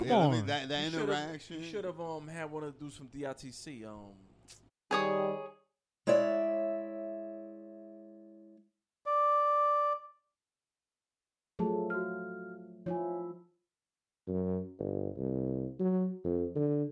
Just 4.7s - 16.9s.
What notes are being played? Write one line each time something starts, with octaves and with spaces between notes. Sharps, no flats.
D#3 G3 G#4 C#5 D#6
G#3 E4 C#5 D5 E5
D5
F3 F#3 A3 G#4 A5
F#4 F5 F6
F3 E4 C#5 G#5
F#2
G1
C2
F#3
F2
D3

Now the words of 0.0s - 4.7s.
Come Yeah, I on. mean, that that He should've- interaction. Should have um had one of the dudes from DITC um